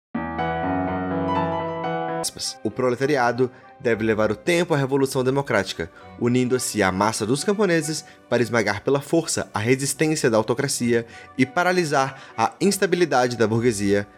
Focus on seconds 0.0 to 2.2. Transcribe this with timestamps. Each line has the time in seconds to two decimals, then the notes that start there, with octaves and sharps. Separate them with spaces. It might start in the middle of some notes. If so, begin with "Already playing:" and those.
0.15 E2
0.38 E3 F#5
0.63 F#2
0.87 F#2
1.11 E3
1.28 B5
1.35 E3 A5
1.52 B5
1.60 E3
1.68 B5
1.84 E3 F#5
2.08 E3